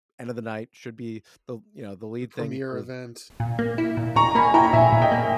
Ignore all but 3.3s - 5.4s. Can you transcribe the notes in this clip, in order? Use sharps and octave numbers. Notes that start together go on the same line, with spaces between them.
A#2
A#3
E4
A#2
A#2 A#5 C#6
A#3 G#5 B5
E4 G5 A#5
A#2 E5 G#5
A#2
D#5 G5
A#3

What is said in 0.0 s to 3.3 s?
end of the night should be the you know the lead The thing premier event.